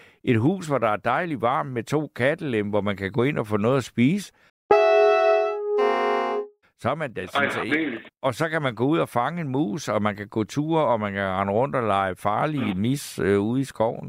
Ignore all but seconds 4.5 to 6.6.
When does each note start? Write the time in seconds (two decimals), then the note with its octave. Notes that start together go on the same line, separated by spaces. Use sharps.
4.71 F#4 G#4 E5
5.79 A#3 C4 F#4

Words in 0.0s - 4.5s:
et hus, hvor der er dejligt varmt med to kattelem, hvor man kan gå ind og få noget at spise.